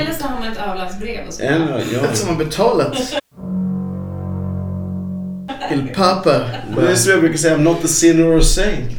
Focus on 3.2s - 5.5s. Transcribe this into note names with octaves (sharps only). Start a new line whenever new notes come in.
F#1 F#2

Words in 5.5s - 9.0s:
Il Papa. Det är som jag brukar säga, I'm not a sinner or a saint.